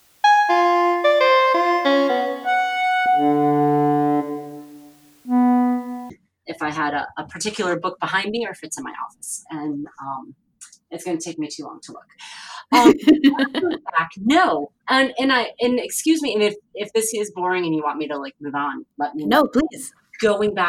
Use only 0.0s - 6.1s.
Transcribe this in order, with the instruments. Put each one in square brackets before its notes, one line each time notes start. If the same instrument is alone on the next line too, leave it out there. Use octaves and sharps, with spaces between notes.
[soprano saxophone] G#5
F4
D5
C5
F4
C#4
B3
[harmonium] F#5
D3
[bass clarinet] B3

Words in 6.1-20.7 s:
if I had a, a particular book behind me or if it's in my office. And um, it's going to take me too long to look. Um, back, no. And and I and excuse me. And if if this is boring and you want me to like move on, let me know. no, please. Going back.